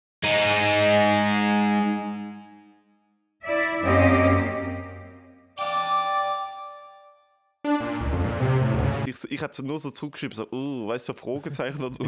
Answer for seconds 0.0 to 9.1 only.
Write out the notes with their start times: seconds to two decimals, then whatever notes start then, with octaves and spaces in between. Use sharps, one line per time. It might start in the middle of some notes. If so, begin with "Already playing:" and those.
0.24 G#3 D#4
3.43 E4 D5 E5
3.82 F#2 A#3 C4 C#4 G4 D#5
5.59 D5 F5 G5 D6
7.64 D4
7.81 A#2
8.01 C#2
8.13 F2
8.25 A#2
8.40 C3
8.62 A2
8.74 D2
8.85 C#3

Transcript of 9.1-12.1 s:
Ich, ich hätte so nur so zurückgeschrieben, so, oh, weißt du, so Fragezeichen und, und